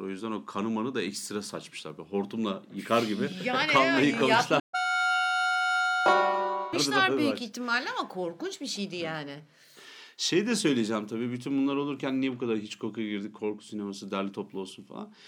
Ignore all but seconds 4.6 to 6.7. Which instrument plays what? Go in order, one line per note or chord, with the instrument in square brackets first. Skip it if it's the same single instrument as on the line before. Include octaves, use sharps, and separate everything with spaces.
[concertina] F#5 F6
[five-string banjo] G3 F#4